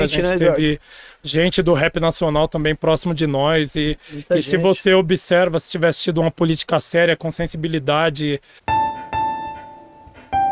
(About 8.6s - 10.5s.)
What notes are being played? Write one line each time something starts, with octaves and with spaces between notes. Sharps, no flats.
A5
A5
G5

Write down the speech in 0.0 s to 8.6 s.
A gente né, teve gente do rap nacional também próximo de nós. E, Muita e se você observa, se tivesse tido uma política séria, com sensibilidade,